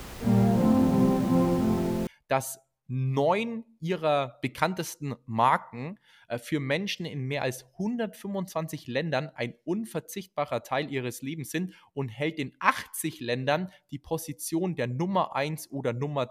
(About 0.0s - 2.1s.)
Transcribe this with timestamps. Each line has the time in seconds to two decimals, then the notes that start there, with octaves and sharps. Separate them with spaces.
0.22 A#2 G3 A#3
0.57 G2 D3 F3 A3 C4
0.90 E2 C3 G3 C4
1.23 A2 F3 C4
1.57 F2 C3 F3 A3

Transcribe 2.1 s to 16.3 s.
dass neun ihrer bekanntesten Marken äh, für Menschen in mehr als 125 Ländern ein unverzichtbarer Teil ihres Lebens sind und hält in 80 Ländern die Position der Nummer 1 oder Nummer